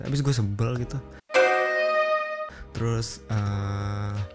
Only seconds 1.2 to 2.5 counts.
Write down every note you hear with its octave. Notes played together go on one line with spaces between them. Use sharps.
F#4 C5 D5 D#5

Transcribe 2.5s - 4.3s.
Terus eh,